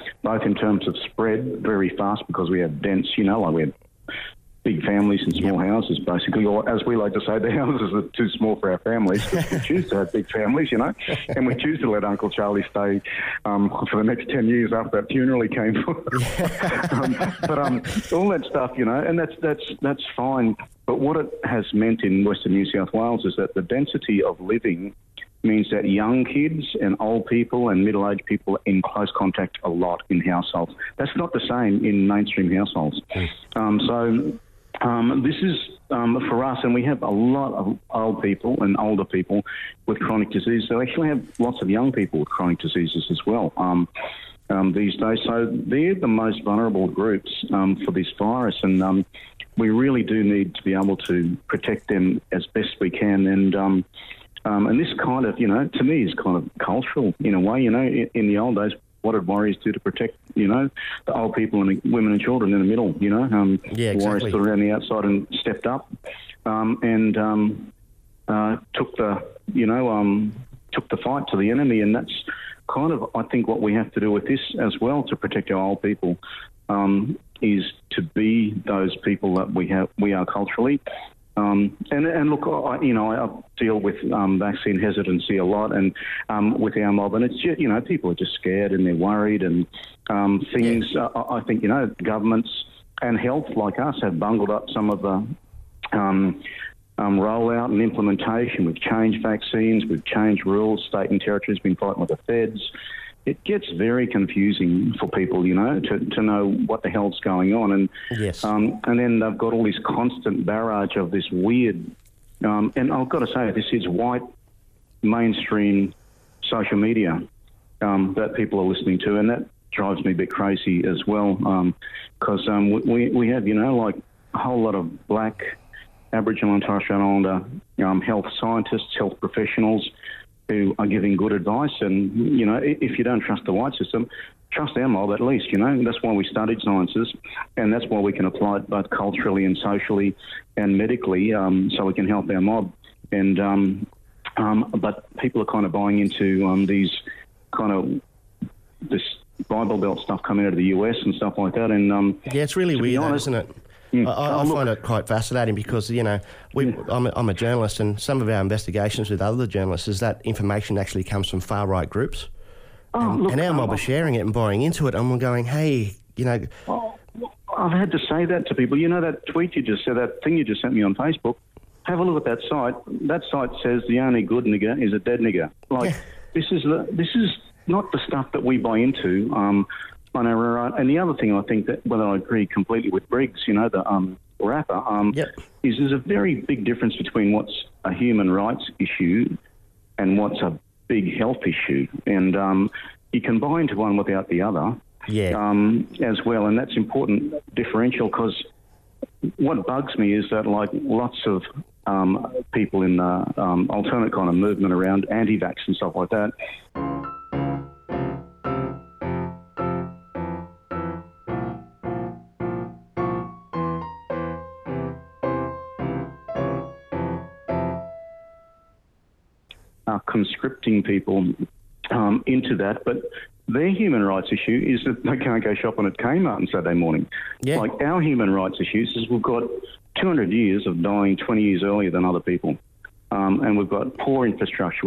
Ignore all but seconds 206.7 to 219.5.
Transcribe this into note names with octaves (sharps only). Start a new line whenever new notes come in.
C#2 C#3 E3 C6
E6
C#2 C#3 E3
C#2 C3 F3
C#2 C3 F3 E6
F2 C3 F3
F2 C3 F3 E6
F2 E3
F2 E3 E6
C2 A#2 F3
C2 A#2 F3
C2 A#2 F3
C2 A#2 F3 C#6
E2 E3 C6
A#5
E2 E3 C5
E2 C3 E3
E2 C3 E3 C5
C#2 C3 E3
E5
C#2 C3 E3 C#5
F2 C3 E3
F2 C3 E3 E5